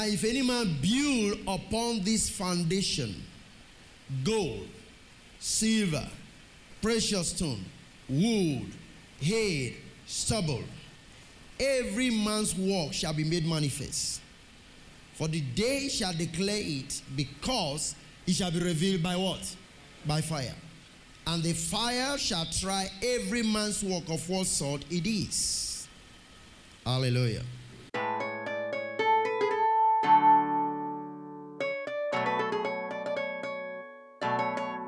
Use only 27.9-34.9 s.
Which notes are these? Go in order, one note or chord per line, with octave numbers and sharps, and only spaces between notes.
A2 G#3 B4
C#5
D5
C#5
A4
B4
G#4
A4
D3 F#3 A3 A4
C#5
D5
B2 F#3 A3 C#5
B4
A4
G#4
C#5
D5
D5
C#5
C#5
B2 F#3 A3 D5
C#5
C#5